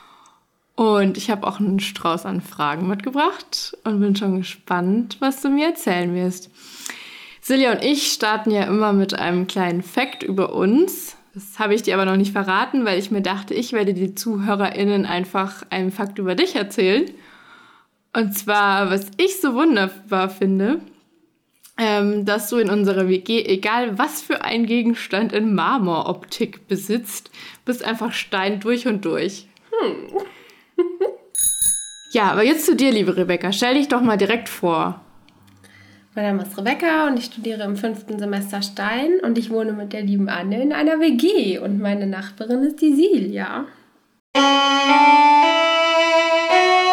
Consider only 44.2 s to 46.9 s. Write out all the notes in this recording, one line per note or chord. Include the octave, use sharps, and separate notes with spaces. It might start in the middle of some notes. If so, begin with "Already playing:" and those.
C#4
D4
E4
F#4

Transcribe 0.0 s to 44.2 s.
Und ich habe auch einen Strauß an Fragen mitgebracht und bin schon gespannt, was du mir erzählen wirst. Silja und ich starten ja immer mit einem kleinen Fact über uns. Das habe ich dir aber noch nicht verraten, weil ich mir dachte, ich werde die ZuhörerInnen einfach einen Fakt über dich erzählen. Und zwar, was ich so wunderbar finde, ähm, dass du in unserer WG, egal was für ein Gegenstand in Marmoroptik besitzt, bist einfach Stein durch und durch. Hm. ja, aber jetzt zu dir, liebe Rebecca. Stell dich doch mal direkt vor. Mein Name ist Rebecca und ich studiere im fünften Semester Stein und ich wohne mit der lieben Anne in einer WG und meine Nachbarin ist die Silja.